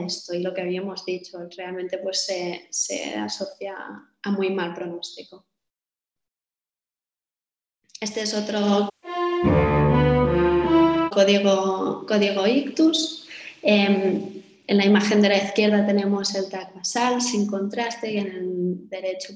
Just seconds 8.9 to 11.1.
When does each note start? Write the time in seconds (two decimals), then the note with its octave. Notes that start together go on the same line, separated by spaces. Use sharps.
9.06 F4
9.45 D2
9.91 B3
10.28 F3
10.66 E4